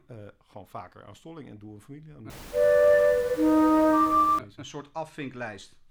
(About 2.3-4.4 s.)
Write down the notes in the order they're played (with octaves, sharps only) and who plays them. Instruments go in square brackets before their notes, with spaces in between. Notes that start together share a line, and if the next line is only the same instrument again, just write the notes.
[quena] B4 [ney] D5
[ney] D#4
[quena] D6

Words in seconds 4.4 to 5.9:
een soort afvinklijst.